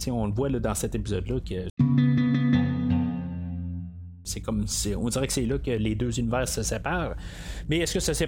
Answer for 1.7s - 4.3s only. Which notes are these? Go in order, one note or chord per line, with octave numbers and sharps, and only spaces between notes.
C#3 B3
B3
C#3 B3
B3
F2 B3
F2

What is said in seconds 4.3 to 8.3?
c'est comme on dirait que c'est là que les deux univers se séparent. Mais est-ce que ça s'est